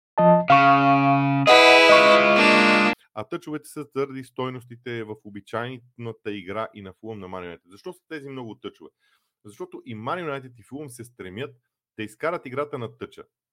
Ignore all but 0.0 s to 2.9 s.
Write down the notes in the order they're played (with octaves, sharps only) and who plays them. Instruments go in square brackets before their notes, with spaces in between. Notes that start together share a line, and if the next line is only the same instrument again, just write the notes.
[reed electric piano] F3 D#5 A5
[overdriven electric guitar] C#3 [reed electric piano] F5 C#6
[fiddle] E4 B4 [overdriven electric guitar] G#4 [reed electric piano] D#5 F#5
[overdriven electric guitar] G#3 F4 [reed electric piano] D#5 C#6
[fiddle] A#3 D4